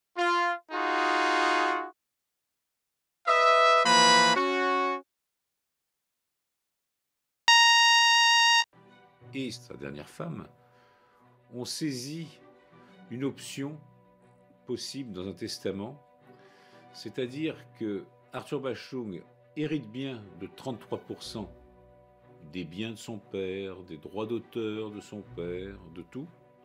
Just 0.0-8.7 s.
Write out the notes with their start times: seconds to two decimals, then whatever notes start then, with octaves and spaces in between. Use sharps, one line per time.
0.17 F4
0.71 D#4 F4 F#4 G#4
3.28 B4 D#5 E5
3.85 E3 F3 A#3 B4 B5
4.36 C#4 F#4
7.48 A#5